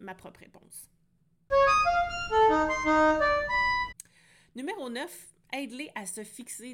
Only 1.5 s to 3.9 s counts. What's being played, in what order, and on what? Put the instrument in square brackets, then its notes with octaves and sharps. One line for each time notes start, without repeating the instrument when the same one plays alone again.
[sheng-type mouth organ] C#5
D#6
F5
F6
A4
D#4
C6
D#4
D5
B5